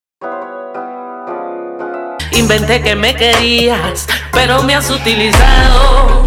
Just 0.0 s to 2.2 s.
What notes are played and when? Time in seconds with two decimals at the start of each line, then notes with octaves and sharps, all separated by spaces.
0.21 G3 B3 E4 C#5
0.32 C5
0.42 C#5
0.74 G3 B3 E4
1.27 F3 G#3 C#4 D5
1.79 F3 G#3 C#4 F#5
1.94 E5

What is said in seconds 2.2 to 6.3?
Inventé que me querías, pero me has utilizado.